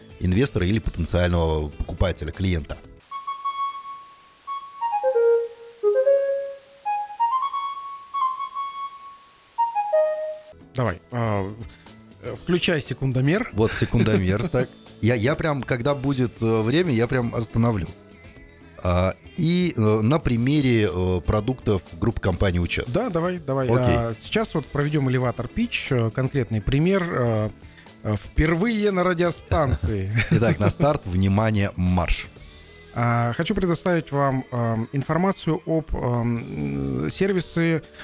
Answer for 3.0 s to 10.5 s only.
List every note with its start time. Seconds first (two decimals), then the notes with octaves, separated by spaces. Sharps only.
3.11 C#6
3.27 C#6
3.45 C#6
4.47 C#6
4.81 A#5
4.92 G#5
5.03 C5
5.15 A#4
5.83 G#4
5.95 C5
6.06 C#5
6.85 G#5
7.19 A#5
7.31 C6
7.42 C#6
7.53 C#6
8.14 C#6
8.21 C6
8.39 C#6
8.55 C#6
9.58 A#5
9.75 G#5
9.93 D#5